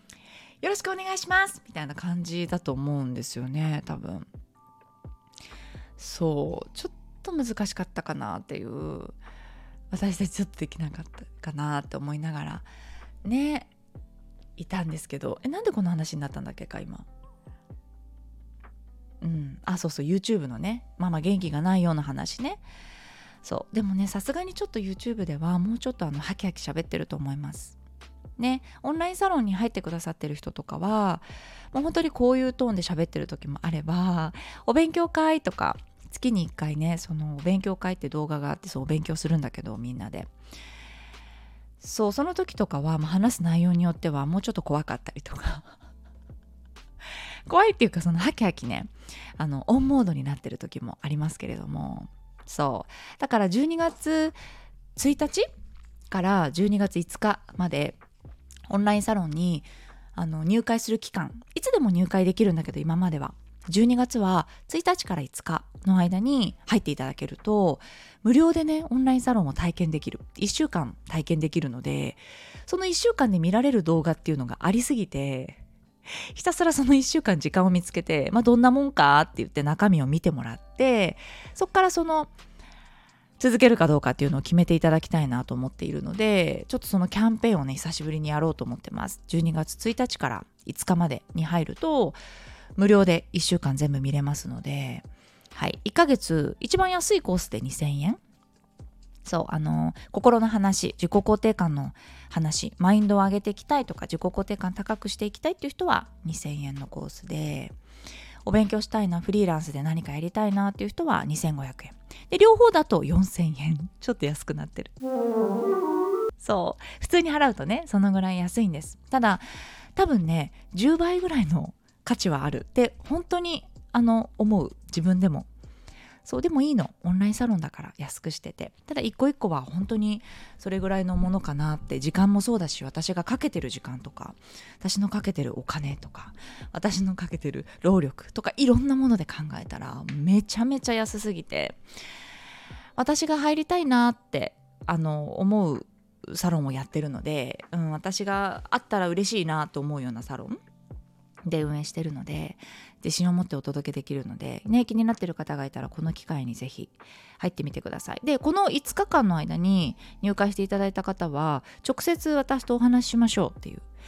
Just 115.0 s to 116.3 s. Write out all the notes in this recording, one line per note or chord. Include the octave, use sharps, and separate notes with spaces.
C4
A#3
A3
G3
A#3
G4
F#4
D#4
F#4
G4
A4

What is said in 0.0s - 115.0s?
よろしくお願いします！みたいな感じだと思うんですよね多分。そう。ちょっと難しかったかなっていう。私たちちょっとできなかったかなって思いながら。ねいたんですけどえなんでこの話になったんだっけか今。うん。あそうそう YouTube のねママ元気がないような話ね。そう。でもねさすがにちょっと YouTube ではもうちょっとあのハキハキ喋ってると思います。ね。オンラインサロンに入ってくださってる人とかはもう本当にこういうトーンで喋ってる時もあればお勉強会とか 月に1回ねそのお勉強会って動画があってそうお勉強するんだけどみんなで。そうその時とかは、まあ、話す内容によってはもうちょっと怖かったりとか。怖いっていうかそのハキハキねあのオンモードになってる時もありますけれども。そう。だから12月 1日 から12月5日まで オンラインサロンにあの入会する期間。いつでも入会できるんだけど今までは。12月は1日から5日の間に入っていただけると 無料でねオンラインサロンを体験できる。1週間体験できるので その1週間で見られる動画っていうのがありすぎて ひたすらその1週間時間を見つけて、まあ、どんなもんかって言って中身を見てもらって そっからその続けるかどうかっていうのを決めていただきたいなと思っているのでちょっとそのキャンペーンをね久しぶりにやろうと思ってます。12月1日から5日までに入ると 無料で1週間全部見れますので、はい、1ヶ月一番安いコースで2000円？そうあの心の話自己肯定感の 話マインドを上げていきたいとか自己肯定感高くしていきたいっていう人は2000円のコースで お勉強したいなフリーランスで何かやりたいなっていう人は2500円。で両方だと4000円。ちょっと安くなってる。